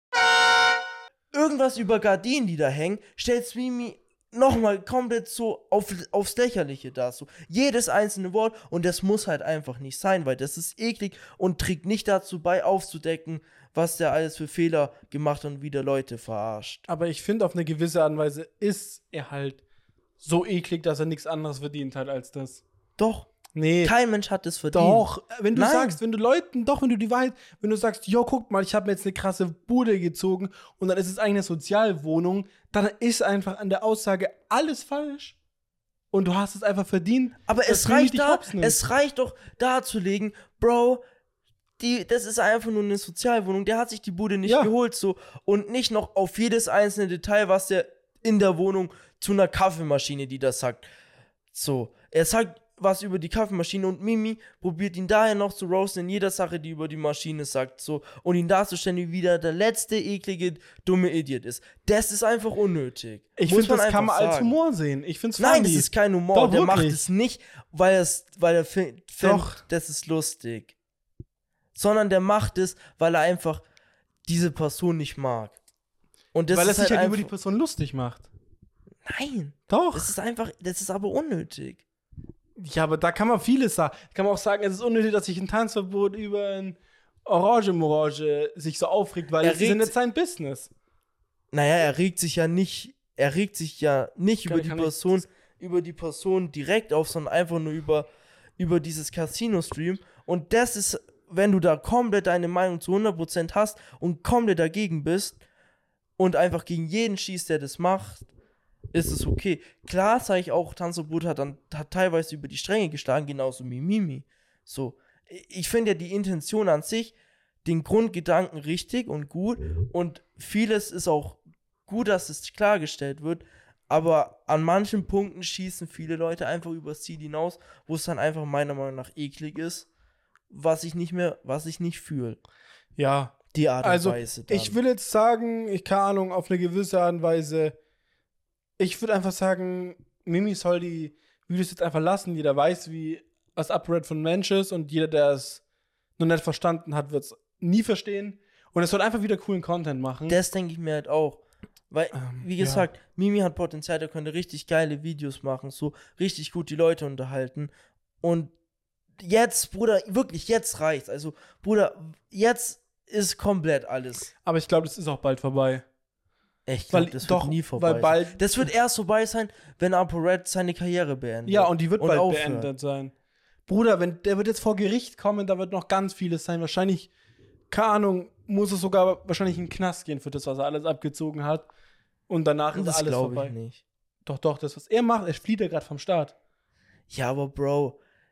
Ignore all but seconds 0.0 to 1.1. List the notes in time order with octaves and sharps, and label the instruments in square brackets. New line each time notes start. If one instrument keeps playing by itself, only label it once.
[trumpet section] C4 A#4 F#5